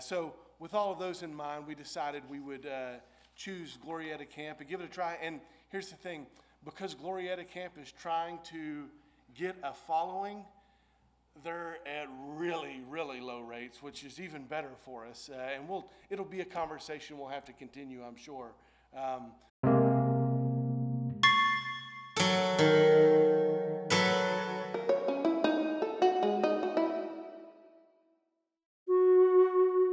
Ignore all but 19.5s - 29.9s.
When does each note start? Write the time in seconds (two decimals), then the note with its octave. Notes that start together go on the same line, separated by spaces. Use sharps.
19.63 C3 G#3 A#3
21.23 C#6 A6 C7
22.16 F#3 A4
22.58 D#3
23.90 F#3 A4 B4
24.74 A#4
24.89 C#5
25.08 C#4
25.25 E4
25.44 D#4
25.82 A4
26.02 F#4
26.23 G#3
26.43 D#4
26.63 F#4
26.77 E4
28.87 F#4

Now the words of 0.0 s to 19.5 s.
so, with all of those in mind, we decided we would uh, choose Glorieta Camp and give it a try. And here's the thing because Glorieta Camp is trying to get a following, they're at really, really low rates, which is even better for us. Uh, and we'll, it'll be a conversation we'll have to continue, I'm sure. Um,